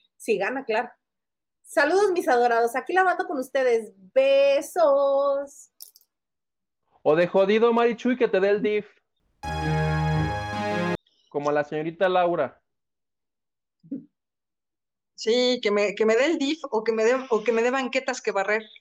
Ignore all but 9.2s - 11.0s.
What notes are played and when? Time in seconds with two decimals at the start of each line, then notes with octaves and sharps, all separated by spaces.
9.43 D#2 G#5
9.62 D#3
9.80 D#2
9.98 D#2
10.16 G#2
10.35 G#2
10.53 G#3
10.71 F3